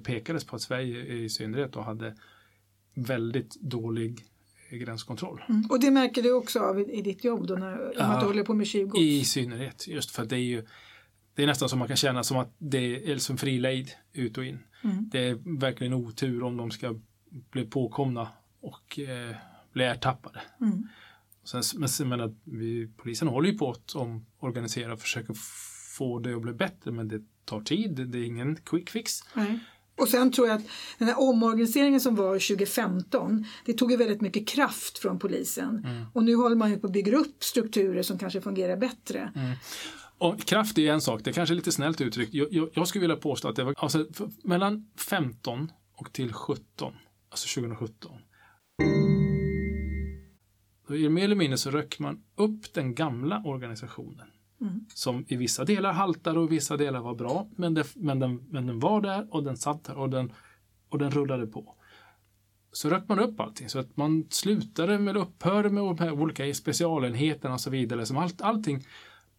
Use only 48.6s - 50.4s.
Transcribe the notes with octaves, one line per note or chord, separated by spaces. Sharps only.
D2 A2 D#3 G3 A#6 C7